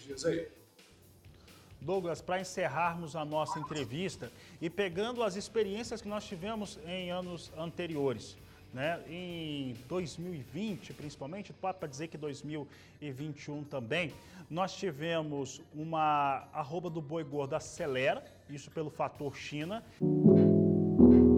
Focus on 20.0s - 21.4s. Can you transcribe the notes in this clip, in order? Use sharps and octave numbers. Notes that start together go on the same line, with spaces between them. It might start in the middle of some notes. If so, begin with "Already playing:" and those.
Already playing: D#3 F#3 A#3 D4
G#2 E3 G#3 C#4 F#4
E2 B2 F#3 A#3